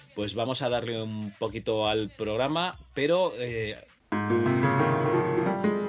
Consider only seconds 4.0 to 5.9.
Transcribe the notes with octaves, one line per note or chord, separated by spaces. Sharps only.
G#2
A#2
C3
C#3
D#3
D#3
F3
F3
G3
G#3